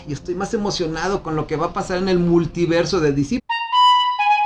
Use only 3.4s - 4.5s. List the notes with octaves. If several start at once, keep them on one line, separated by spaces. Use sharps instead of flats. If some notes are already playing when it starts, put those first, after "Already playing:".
A#5
B5
G#5
G#5